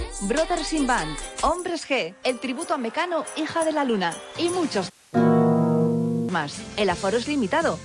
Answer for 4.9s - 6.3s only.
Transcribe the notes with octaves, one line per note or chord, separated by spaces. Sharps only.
A#2 D#3 E3 E4 F#4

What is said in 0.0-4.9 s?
Brothers in Band, Hombres G, El Tributo a Mecano, Hija de la Luna y muchos